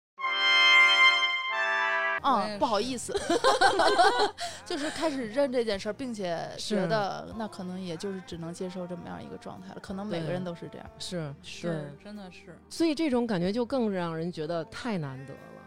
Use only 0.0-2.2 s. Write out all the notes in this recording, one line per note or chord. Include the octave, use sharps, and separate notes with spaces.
G3 C4 F4 C6
A3 E4 G4 A5
B5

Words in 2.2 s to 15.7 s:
啊，不好意思，就是开始认这件事儿，并且觉得那可能也就是只能接受这么样一个状态了。可能每个人都是这样。是是真的是所以这种感觉就更让人觉得太难得了。